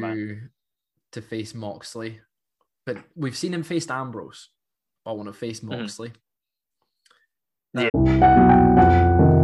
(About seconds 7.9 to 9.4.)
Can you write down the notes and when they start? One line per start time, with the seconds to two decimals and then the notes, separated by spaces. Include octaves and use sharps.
7.94 C2
8.22 F#5
8.35 B2 F#3 B3
8.49 G5
8.77 F2 F#5
9.19 C3 D#3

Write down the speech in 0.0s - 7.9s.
man. to to face Moxley, but we've seen him face Ambrose. I want to face Mhm. Moxley. Yeah.